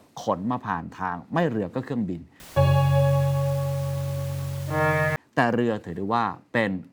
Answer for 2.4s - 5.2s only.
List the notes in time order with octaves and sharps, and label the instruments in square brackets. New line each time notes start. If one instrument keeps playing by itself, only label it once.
[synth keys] F#2 C#3 [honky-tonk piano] C#5 G#5
[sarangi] D#3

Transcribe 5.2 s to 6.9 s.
แต่เรือถือได้ว่าเป็น